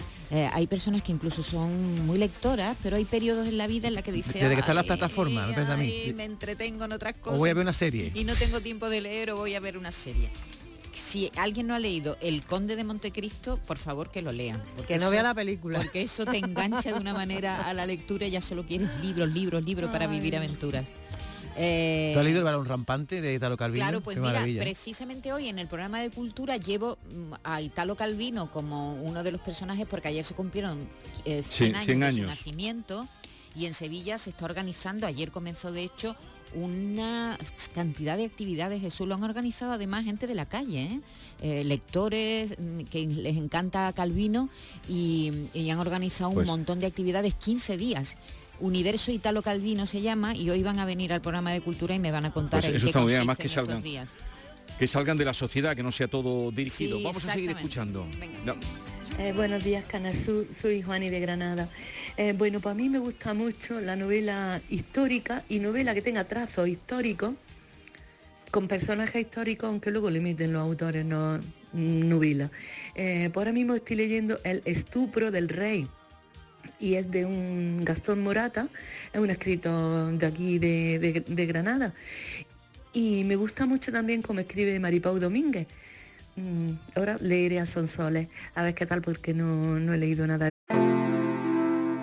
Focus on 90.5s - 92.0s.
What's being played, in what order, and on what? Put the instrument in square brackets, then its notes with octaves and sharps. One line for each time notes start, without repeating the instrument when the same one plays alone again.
[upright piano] C3 F3 A3 [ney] F4
[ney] E4
E4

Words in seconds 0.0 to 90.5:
Eh, hay personas que incluso son muy lectoras, pero hay periodos en la vida en la que dice Desde que está la "Ay, plataforma, me parece a mí. ay, me entretengo en otras cosas. O voy a ver una serie. Y no tengo tiempo de leer o voy a ver una serie. Si alguien no ha leído El Conde de Montecristo, por favor que lo lean. Porque Que no eso- vea la película. Porque eso te engancha de una manera a la lectura y ya solo quieres libros, libros, libros para vivir aventuras. Eh, ¿Tú has leído El balón rampante de Italo Calvino? Claro, pues Qué mira, maravilla. precisamente hoy en el programa de cultura llevo mm, a Italo Calvino como uno de los personajes porque ayer se cumplieron eh, 100 Sí, años 100 de su años. nacimiento y en Sevilla se está organizando, ayer comenzó de hecho una cantidad de actividades, Jesús lo han organizado además gente de la calle, ¿eh? Eh, lectores mm, que les encanta Calvino y, y han organizado un Pues- montón de actividades, 15 días. Universo Italo Calvino se llama y hoy van a venir al programa de cultura y me van a contar Pues en eso qué está muy bien, además que estos salgan. días. Que salgan de la sociedad, que no sea todo dirigido. Sí, Vamos a seguir escuchando. No. Eh, buenos días, Canal Sur. Soy Juani de Granada. Eh, bueno, para mí me gusta mucho la novela histórica y novela que tenga trazos históricos con personajes históricos, aunque luego le meten los autores no novela. Eh, por ahora mismo estoy leyendo El estupro del rey y es de un Gastón Morata, es un escritor de aquí de, de- de Granada. Y me gusta mucho también cómo escribe Maripau Domínguez. Mm, ahora leeré a Sonsoles, a ver qué tal, porque no, no he leído nada